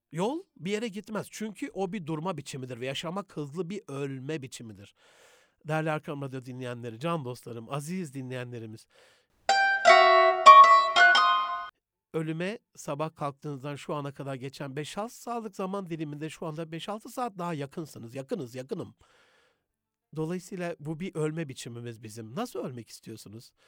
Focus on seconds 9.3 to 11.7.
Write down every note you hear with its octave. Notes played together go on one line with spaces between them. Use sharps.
G5
F#4 E5 F5
D#5 C#6 D6
E5
F4 F6 F#6
C6 D#6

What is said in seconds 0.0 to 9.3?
Yol bir yere gitmez. Çünkü o bir durma biçimidir ve yaşamak hızlı bir ölme biçimidir. Değerli Erkam Radyo dinleyenleri, can dostlarım, aziz dinleyenlerimiz,